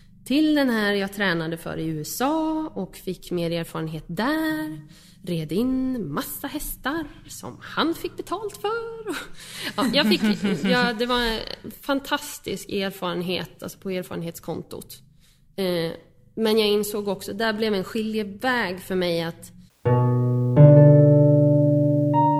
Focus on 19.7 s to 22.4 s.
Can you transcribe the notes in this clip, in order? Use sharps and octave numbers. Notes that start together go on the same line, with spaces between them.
B2
D3
A4
A#5